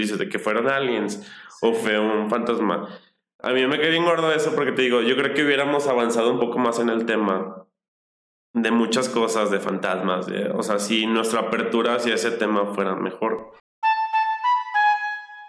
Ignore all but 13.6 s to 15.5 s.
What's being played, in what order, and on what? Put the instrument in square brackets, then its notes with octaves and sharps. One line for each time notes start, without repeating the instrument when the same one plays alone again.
[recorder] A5
A5
B5
G#5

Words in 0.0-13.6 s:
dices de que fueron aliens o fue un fantasma. A mí me quedé gordo eso porque te digo, yo creo que hubiéramos avanzado un poco más en el tema de muchas cosas, de fantasmas, o sea, si nuestra apertura hacia ese tema fuera mejor.